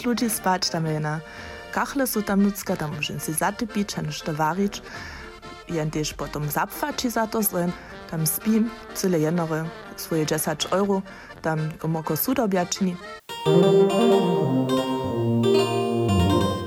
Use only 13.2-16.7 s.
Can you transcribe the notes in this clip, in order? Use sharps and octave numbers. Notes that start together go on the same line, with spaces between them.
A#4
D#3 G4
F3
G3 G4
G3
F4
A#3 G4
G3 A#4
F3
D#3
C3
C5
C3 A#4
G2
A#2
G4
D#4
F4
G2 F4
F2 A#4
G2
C5
A#2
G2 C5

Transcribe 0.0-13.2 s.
ludzi spać, tam jedna kachle są tam ludzka, tam może się zatypić, a nešto warić. Jen też potem zapfači za to zren, tam spim, cyle jednore swoje 10 euro, tam omoko sudobjačini.